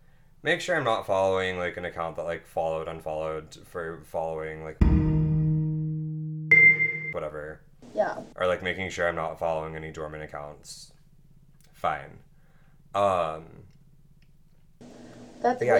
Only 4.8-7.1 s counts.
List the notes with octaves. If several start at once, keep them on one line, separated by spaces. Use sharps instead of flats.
D#3
C7